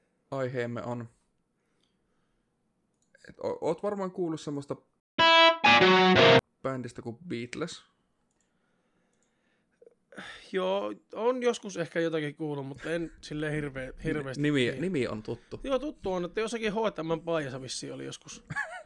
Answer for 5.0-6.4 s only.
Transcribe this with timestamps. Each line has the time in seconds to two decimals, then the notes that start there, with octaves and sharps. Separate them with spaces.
5.19 E4
5.65 D5 G#5
5.81 F#3
6.16 C3 A#3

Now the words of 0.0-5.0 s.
aiheemme on, et o- oot varmaan kuullut semmoista